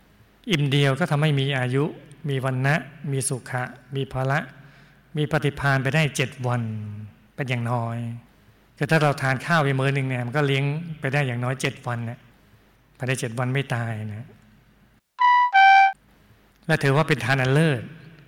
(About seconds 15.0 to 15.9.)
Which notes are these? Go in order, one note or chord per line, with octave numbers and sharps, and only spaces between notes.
B5
G5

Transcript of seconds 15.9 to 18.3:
และถือว่าเป็นทานอันเลิศ